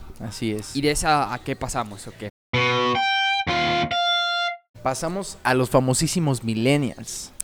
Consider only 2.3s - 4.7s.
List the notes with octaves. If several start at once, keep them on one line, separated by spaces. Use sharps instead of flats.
B2
G5
D#2 F4
F5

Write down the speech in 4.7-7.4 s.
pasamos a los famosísimos millennials.